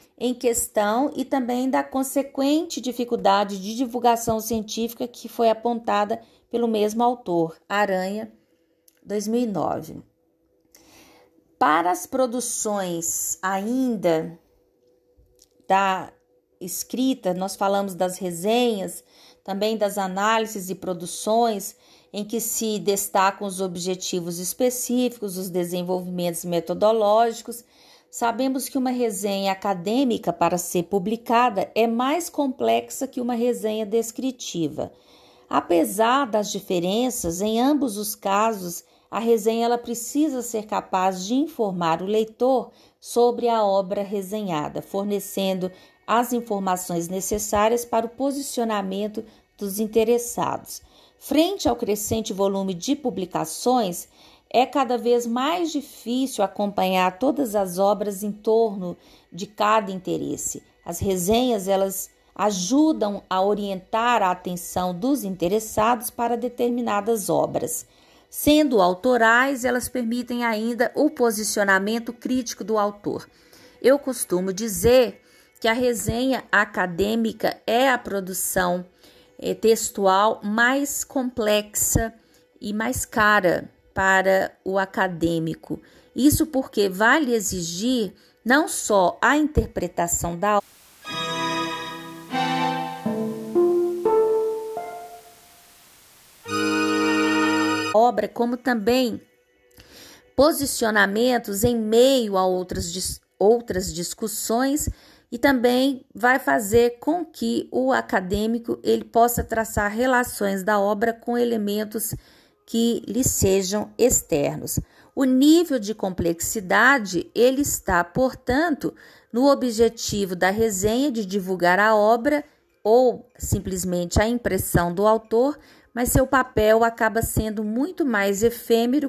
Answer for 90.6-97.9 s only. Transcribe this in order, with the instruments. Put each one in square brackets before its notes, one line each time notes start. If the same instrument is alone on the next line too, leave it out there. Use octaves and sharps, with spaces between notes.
[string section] C2 E3 B5 D#6 G#6 A#6
E3 C4 F#5 G5 A5
[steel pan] A3
F4
A4
F5
[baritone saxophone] G#2 [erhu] A#4 [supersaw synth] D#6 F#6 D#7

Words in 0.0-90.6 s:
em questão e também da consequente dificuldade de divulgação científica que foi apontada pelo mesmo autor, Aranha, 2009. Para as produções ainda da escrita, nós falamos das resenhas, também das análises e produções em que se destacam os objetivos específicos, os desenvolvimentos metodológicos Sabemos que uma resenha acadêmica, para ser publicada, é mais complexa que uma resenha descritiva. Apesar das diferenças, em ambos os casos, a resenha ela precisa ser capaz de informar o leitor sobre a obra resenhada, fornecendo as informações necessárias para o posicionamento dos interessados. Frente ao crescente volume de publicações, é cada vez mais difícil acompanhar todas as obras em torno de cada interesse. As resenhas, elas ajudam a orientar a atenção dos interessados para determinadas obras. Sendo autorais, elas permitem ainda o posicionamento crítico do autor. Eu costumo dizer que a resenha acadêmica é a produção eh, textual mais complexa e mais cara para o acadêmico. Isso porque vale exigir não só a interpretação da